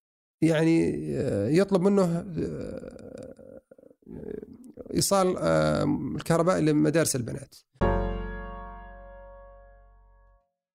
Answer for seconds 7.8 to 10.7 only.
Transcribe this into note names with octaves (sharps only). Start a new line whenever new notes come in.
F#1 F3 G3 A3 C#5 F5 A#5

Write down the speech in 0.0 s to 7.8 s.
يعني آه، يطلب منه آه، إيصال الكهرباء لمدارس البنات